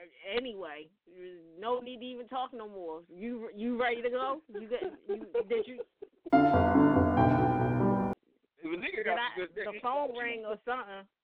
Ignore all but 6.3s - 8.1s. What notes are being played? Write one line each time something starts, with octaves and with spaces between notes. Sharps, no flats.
D3 F5
G1
D3
G1
B1 G5
B1
B1
G3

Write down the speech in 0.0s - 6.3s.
anyway. No need to even talk no more. You you ready to go? You got you did you